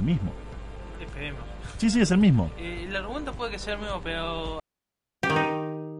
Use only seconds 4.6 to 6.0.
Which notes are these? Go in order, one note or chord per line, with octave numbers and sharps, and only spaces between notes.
G4
D#3
D#4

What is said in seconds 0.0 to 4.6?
mismo. Esperemos. Sí, sí, es el mismo. Eh, el argumento puede que sea el mismo, pero